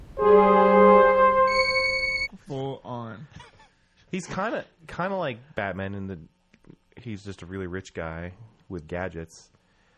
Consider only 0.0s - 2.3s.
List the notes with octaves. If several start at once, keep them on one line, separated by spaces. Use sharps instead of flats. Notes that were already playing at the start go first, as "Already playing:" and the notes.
G3 G#4 C5
C#7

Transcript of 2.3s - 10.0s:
Full on. he's kind of kind of like Batman in the he's just a really rich guy with gadgets,